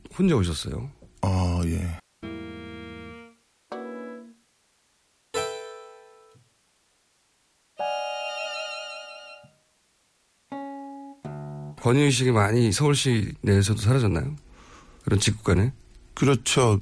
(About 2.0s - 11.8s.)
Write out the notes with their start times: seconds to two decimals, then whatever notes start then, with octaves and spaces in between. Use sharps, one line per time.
2.23 E2 G#2 G3 A#3 E4
3.72 A#3 C#4 D4 E4 F#4 B4 D5
5.34 A4 B4 E5 G5
7.79 D5 D#5 F#5 G#5 F6
10.52 C#4
11.25 D2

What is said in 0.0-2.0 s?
혼자 오셨어요. 어, 예.